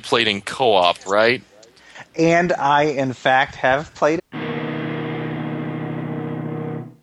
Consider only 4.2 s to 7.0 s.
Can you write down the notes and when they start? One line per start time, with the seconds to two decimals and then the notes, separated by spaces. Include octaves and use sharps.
4.34 B2 D#3 A#3 B3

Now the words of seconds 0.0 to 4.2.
played in co op, right? and I in fact have played